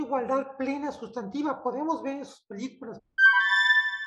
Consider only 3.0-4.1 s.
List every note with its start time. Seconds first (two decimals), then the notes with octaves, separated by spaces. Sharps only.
3.18 G6
3.25 C#6
3.33 B5
3.40 A6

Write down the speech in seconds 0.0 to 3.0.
igualdad plena, sustantiva. Podemos ver en sus películas,